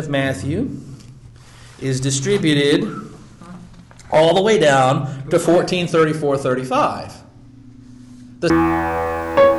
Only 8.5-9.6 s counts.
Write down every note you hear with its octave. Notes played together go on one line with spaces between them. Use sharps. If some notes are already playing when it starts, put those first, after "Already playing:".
Already playing: E2 E3
C#5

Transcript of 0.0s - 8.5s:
of Matthew is distributed all the way down to 1434 35. The